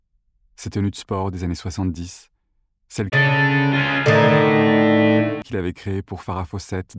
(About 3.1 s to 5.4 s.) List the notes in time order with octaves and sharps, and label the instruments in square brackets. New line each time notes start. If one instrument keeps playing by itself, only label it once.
[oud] C#3 [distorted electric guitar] A4 D5
[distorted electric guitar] C#4 F4
[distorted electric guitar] A2 [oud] D3 D#3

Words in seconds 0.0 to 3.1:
ses tenues de sport des années 70, celles